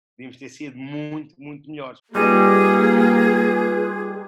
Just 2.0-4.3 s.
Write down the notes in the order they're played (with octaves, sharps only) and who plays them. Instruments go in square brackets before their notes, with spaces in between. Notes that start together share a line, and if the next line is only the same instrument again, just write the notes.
[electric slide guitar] G3 D#4 [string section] A#3 [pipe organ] F4 B4 [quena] G#4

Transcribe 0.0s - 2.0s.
Podíamos ter sido muito, muito melhores.